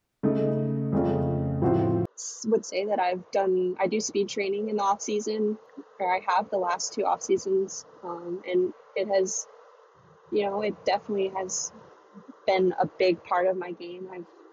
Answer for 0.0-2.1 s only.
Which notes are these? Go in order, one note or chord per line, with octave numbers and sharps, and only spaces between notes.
C#3 A3 D#4
F2 C#3 A3 C#4 F4
A2 F3 C4 F#4 C5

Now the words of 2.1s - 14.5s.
would say that I've done I do speed training in the off season, or I have the last two off seasons, um, and it has, you know, it definitely has been a big part of my game. I've